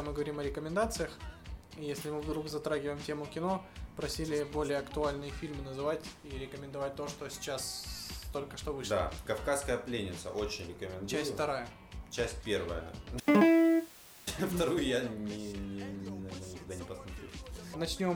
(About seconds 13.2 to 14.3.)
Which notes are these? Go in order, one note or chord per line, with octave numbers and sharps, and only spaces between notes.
D4
G#3
E4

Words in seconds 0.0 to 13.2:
мы говорим о рекомендациях, если мы вдруг затрагиваем тему кино, просили более актуальные фильмы называть и рекомендовать то, что сейчас только что вышло. Да, «Кавказская пленница» очень рекомендую. Часть вторая. Часть первая.